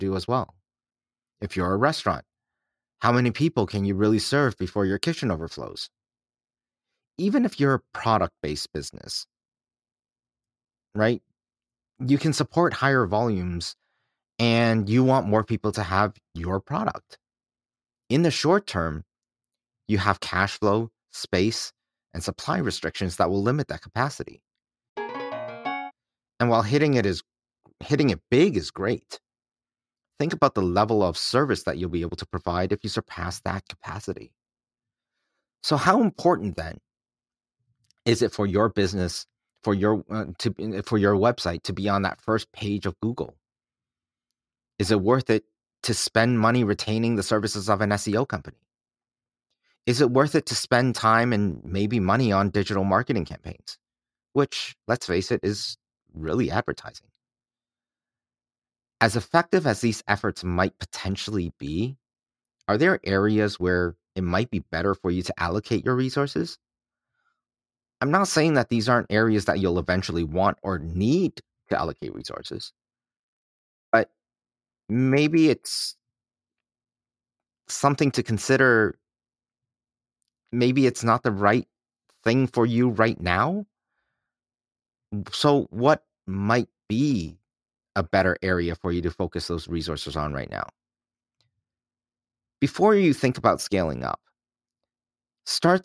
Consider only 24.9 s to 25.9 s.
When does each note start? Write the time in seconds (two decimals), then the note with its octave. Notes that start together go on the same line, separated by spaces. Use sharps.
24.97 A#3 G#4
25.09 B4
25.14 C#4
25.20 B4
25.32 A#2 D#5
25.48 A#3
25.65 C#4 F#5